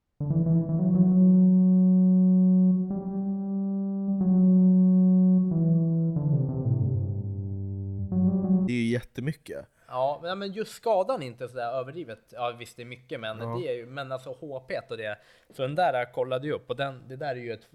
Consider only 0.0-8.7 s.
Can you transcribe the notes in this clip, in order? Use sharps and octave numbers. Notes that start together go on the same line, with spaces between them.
D3
E3
E3
E3
F#3
F#3
G3
F#3
E3
D3
C3
C3
A2
G2
F#3
G3
F#3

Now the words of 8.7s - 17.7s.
är ju jättemycket. Ja, men- just skadan är inte sådär överdrivet. Ja, visst det är mycket, men det är ju, men alltså HP och det. Så den där kollade jag upp och den, det där är ju ett